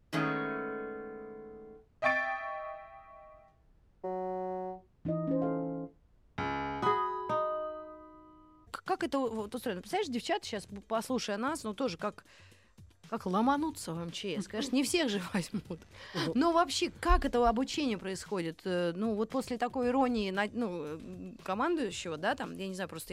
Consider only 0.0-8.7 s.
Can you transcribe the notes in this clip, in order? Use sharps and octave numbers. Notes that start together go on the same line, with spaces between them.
D#3 G#3 A3 B3 C#4
D#5 E5 G5 C#6 A6 D7
F#3
E3 D#4 E4 D#5
C#4 C5
A4 F5
C#2
F#4 G#4 B5 D#6
D#4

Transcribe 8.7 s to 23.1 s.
как это вот устроено? Представляешь, девчата сейчас, послушая нас, ну тоже как как ломануться в МЧС. Конечно, не всех же возьмут. Но вообще, как это обучение происходит? Э, Ну, вот после такой иронии ну, э, командующего, да, там, я не знаю, просто